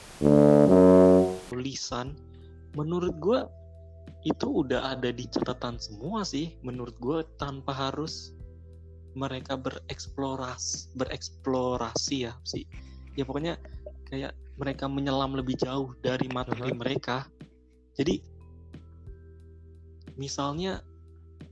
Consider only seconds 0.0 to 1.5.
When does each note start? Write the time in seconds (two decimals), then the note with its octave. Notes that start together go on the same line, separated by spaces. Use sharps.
0.21 D2
0.67 F#2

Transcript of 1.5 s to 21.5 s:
lisan menurut gue itu udah ada di catatan semua sih menurut gue tanpa harus mereka bereksplorasi bereksplorasi ya sih ya pokoknya kayak mereka menyelam lebih jauh dari materi mereka. Jadi misalnya